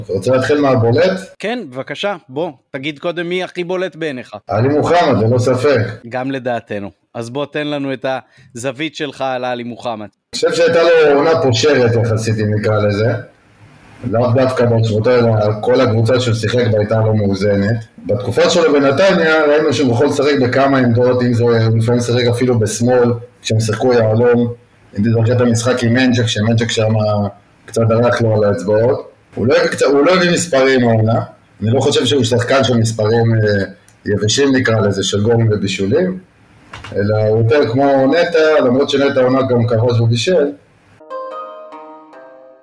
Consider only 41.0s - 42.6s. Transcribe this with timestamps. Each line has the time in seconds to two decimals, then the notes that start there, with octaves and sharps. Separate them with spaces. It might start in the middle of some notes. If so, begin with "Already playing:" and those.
Already playing: D#3
41.10 C5
41.31 A#3 D#5
41.72 D#3
42.13 C3